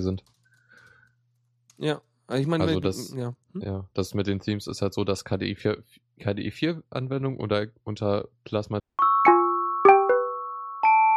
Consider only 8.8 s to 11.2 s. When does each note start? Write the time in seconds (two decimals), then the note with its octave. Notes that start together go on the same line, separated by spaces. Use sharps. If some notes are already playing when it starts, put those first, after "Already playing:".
8.99 C#6 E6
9.25 F4 G#5 C#7
9.85 G4 G5
10.09 B4
10.83 A5 D7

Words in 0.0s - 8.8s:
sind. Ja. Also ich meine, Also das- ja. Hm? Ja, das mit den Themes ist halt so, dass KDE 4, KDE 4 Anwendungen oder unter Plasma